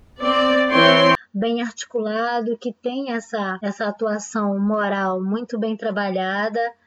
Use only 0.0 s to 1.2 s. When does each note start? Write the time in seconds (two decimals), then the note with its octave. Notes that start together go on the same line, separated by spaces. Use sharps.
0.22 C4 D5
0.69 E3 C4 C#5 G5 C6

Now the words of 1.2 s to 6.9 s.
bem articulado, que tem essa, essa atuação moral muito bem trabalhada